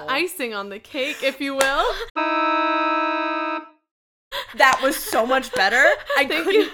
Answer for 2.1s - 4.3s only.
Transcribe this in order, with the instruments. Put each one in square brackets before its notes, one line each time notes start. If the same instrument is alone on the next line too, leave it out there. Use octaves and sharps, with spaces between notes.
[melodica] D#4 E4 D#6 E6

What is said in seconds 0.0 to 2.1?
The icing on the cake, if you will.